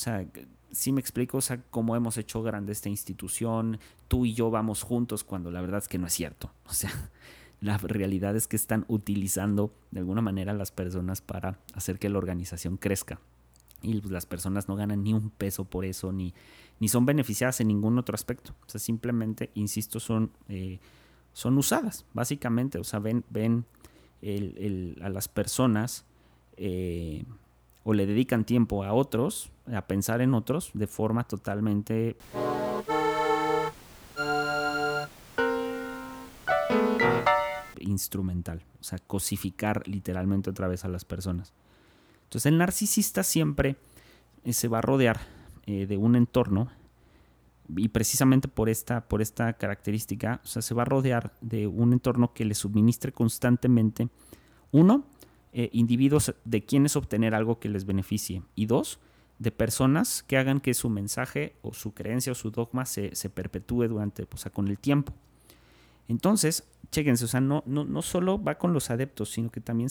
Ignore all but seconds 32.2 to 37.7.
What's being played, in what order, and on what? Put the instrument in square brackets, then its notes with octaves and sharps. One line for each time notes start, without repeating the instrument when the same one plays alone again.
[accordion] B2 D3 G#3
D#3 A4
D3 F6
[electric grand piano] C4 A#4 F#6
D5 E5 F#5 F#6
G#3 A3 B3
A1 B2 A#4 B6
D5 F#5 A#5 E6 A6 C7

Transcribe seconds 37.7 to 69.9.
instrumental. O sea, cosificar literalmente otra vez a las personas. Entonces, el narcisista siempre eh, se va a rodear de un entorno y precisamente por esta, por esta característica, o sea, se va a rodear de un entorno que le suministre constantemente, uno, eh, individuos de quienes obtener algo que les beneficie, y dos, de personas que hagan que su mensaje o su creencia o su dogma se, perpetúe durante, o con el tiempo. Entonces, chéquense, o sea, no, no, no, solo va con los adeptos, sino que también